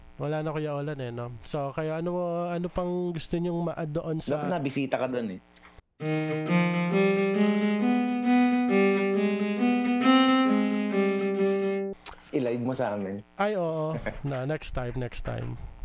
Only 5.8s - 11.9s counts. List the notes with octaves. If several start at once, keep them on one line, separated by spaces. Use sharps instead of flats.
D#3
F3
G3
G#3
B3
B3
G3
G#3
B3
C4
G#3
G3
G3